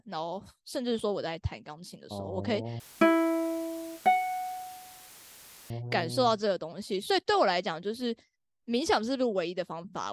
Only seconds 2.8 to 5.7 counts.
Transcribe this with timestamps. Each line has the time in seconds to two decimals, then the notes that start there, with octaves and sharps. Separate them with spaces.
3.01 E4
4.06 F#5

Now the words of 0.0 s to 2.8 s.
然后甚至说我在弹钢琴的时候，我可以